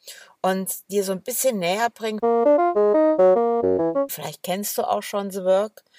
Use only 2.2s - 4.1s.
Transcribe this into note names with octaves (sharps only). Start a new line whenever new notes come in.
A#3
D4
F4
G#3
D#4
F#3
A#3
F#2
E3
C#4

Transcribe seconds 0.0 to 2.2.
und dir so ein bisschen näher bringen.